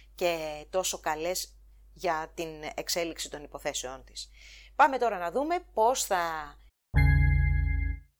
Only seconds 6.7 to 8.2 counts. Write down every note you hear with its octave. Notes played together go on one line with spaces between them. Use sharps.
G#1 D#2 C#3 G#6 C7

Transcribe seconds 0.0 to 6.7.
και τόσο καλές για την εξέλιξη των υποθέσεων της. Πάμε τώρα να δούμε πώς θα